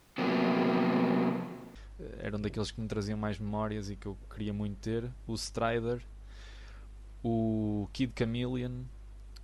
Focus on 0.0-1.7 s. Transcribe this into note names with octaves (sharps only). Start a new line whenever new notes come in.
C3 F3 F#3 A#3 B3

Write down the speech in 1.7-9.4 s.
eram daqueles que me traziam mais memórias e que eu queria muito ter: o Strider, o Kid Chameleon